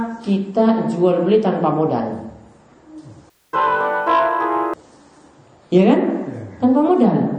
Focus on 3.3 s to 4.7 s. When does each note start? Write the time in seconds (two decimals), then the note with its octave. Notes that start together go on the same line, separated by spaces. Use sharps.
3.53 G3 A4 B4 C5
3.67 B4
3.80 D5 F#5
4.06 E4 F4 A#4 C5
4.40 G#4 A#4